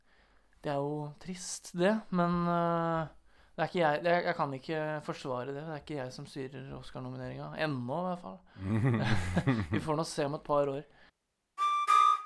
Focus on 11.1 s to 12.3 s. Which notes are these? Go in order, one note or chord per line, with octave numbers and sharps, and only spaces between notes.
D6
D6 D#6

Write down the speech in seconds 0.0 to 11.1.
Det er jo trist, det, men det ikke jeg det, Jeg kan ikke forsvare det. Det er ikke jeg som styrer Oscar-nomineringa. Ennå, i hvert fall. Vi får nå se om et par år.